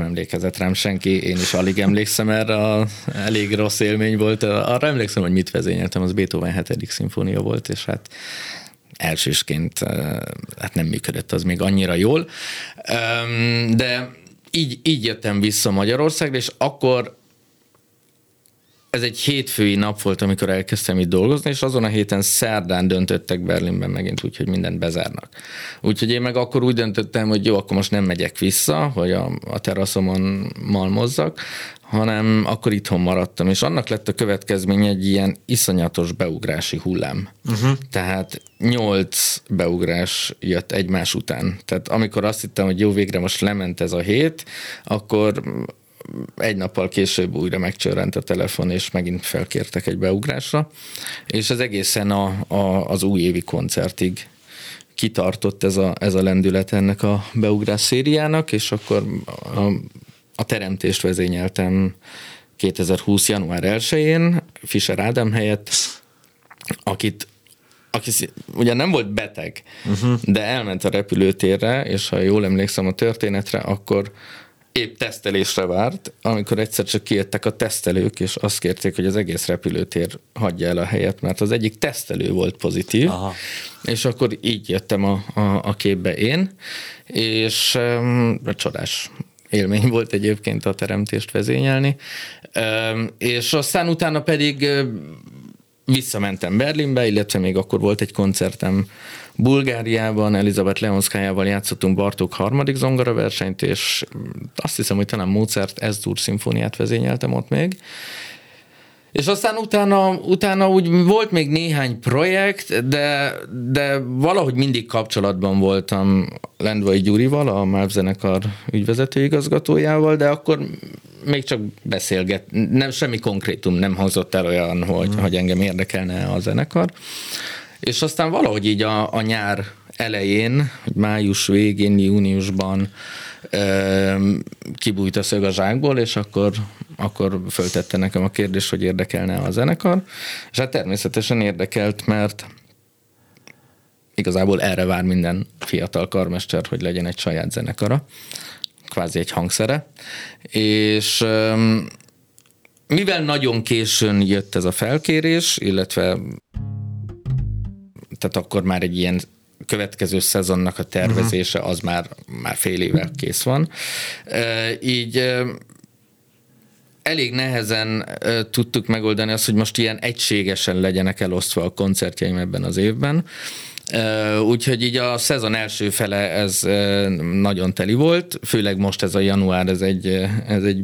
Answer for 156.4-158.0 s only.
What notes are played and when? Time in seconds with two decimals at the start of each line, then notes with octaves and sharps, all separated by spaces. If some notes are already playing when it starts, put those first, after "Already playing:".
156.54 G#2 C#3
157.09 F4
157.26 C3 B3
157.38 G#1
157.64 G3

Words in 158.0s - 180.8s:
tehát akkor már egy ilyen következő szezonnak a tervezése az már, már fél éve kész van. Így elég nehezen tudtuk megoldani azt, hogy most ilyen egységesen legyenek elosztva a koncertjeim ebben az évben. Úgyhogy így a szezon első fele ez nagyon teli volt, főleg most ez a január, ez egy, ez egy